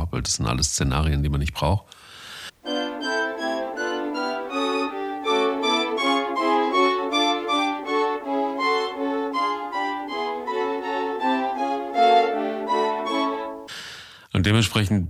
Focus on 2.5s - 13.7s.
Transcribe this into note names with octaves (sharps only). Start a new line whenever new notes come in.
B3 D4 F4 G6
C4 E4 A4 G6
A3 C4 E4 G4 G#6
B3 D4 F4 A4 F#6
B3 E4 G4 F6
C#4 F#4 A4 D#6
D4 G4
A3 C#4 F#4 A4 D6
B3 E4 A4 D6
C#4 F4 G#4 C#6
C4 E4 G#4 C6
C#4 F#4 A4 C#6
D4 F4 A4 D6
D4 G4 D6
D4 F#4 A4 C#6
C#4 E4 G#4
C#4 F#4 A4 C6
C#4 F#4 A4
D4 F4 G#4 C6
D4 G4 B5
B3 E4 G#4 C6
C#4 F#4 A4 B5
C#4 F#4 A4 A#5
C4 E4 G4 A5
C#4 F4 G#4 G#5
A#3 C#4 F#4 A4 F5
A3 D4 G4
A3 D4 F#4 A4 B5
C#4 E4 A4 C#6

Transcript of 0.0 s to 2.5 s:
hoppelt. Das sind alles Szenarien, die man nicht braucht.